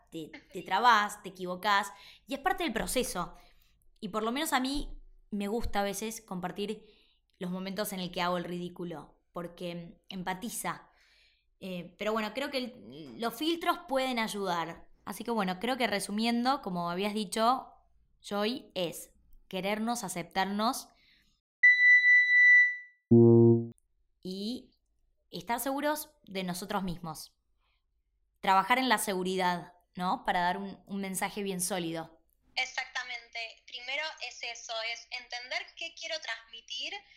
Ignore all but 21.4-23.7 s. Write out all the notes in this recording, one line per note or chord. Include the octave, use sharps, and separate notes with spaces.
B6
A#2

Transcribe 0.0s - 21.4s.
Te, te trabas, te equivocas, y es parte del proceso. Y por lo menos a mí me gusta a veces compartir los momentos en el que hago el ridículo, porque empatiza eh, pero bueno, creo que los filtros pueden ayudar. Así que bueno, creo que resumiendo, como habías dicho, Joy, es querernos, aceptarnos